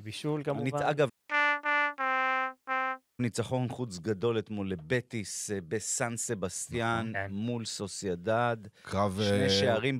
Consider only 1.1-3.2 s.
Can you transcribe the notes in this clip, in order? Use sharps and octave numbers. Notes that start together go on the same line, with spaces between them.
D4
D4
C4
C4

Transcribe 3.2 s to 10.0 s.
ניצחון חוץ גדול אתמול לבטיס אה, בסן סבסטיאן כן. מול סוסיידד. קרב... שני אה, שערים